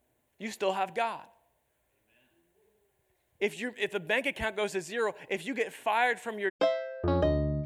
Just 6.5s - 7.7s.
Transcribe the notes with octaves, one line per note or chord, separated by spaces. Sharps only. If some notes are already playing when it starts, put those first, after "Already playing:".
C5 E5
F2 C#4
D2 D#5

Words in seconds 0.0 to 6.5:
You still have God. If you if the bank account goes to zero if you get fired from your